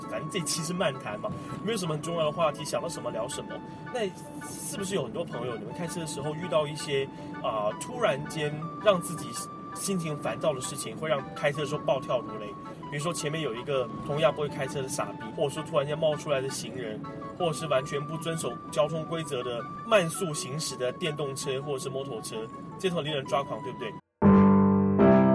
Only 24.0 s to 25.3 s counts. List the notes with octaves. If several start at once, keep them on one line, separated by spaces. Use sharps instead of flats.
G2 D3 G3
C3 G3 E4